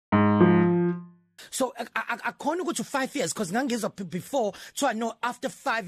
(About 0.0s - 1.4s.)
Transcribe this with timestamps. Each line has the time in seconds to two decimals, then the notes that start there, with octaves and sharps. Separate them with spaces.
0.12 G#2
0.40 F3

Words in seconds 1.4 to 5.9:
So a- a- akhona ukuthi 5 years because ngangizwa b- before kuthiwa no after 5